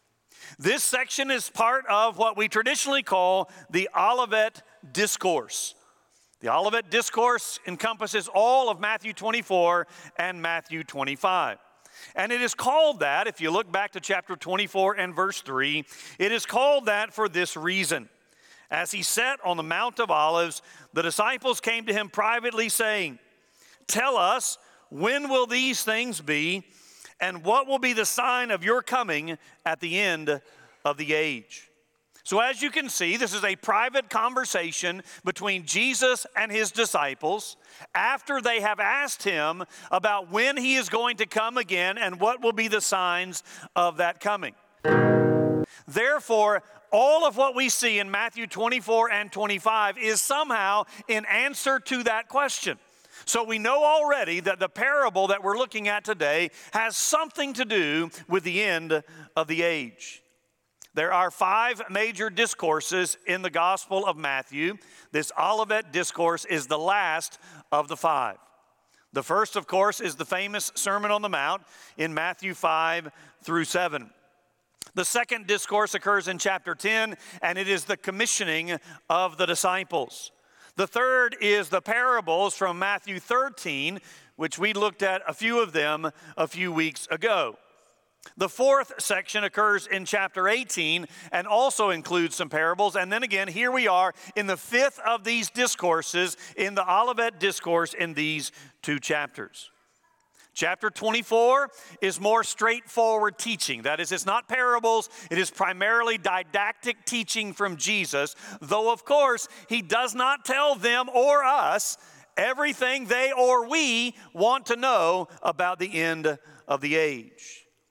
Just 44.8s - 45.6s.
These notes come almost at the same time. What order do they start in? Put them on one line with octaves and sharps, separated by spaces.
D#3 G#2 B2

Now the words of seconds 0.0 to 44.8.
This section is part of what we traditionally call the Olivet Discourse. The Olivet Discourse encompasses all of Matthew 24 and Matthew 25. And it is called that, if you look back to chapter 24 and verse 3, it is called that for this reason. As he sat on the Mount of Olives, the disciples came to him privately, saying, Tell us, when will these things be, and what will be the sign of your coming at the end of the age? So, as you can see, this is a private conversation between Jesus and his disciples after they have asked him about when he is going to come again and what will be the signs of that coming.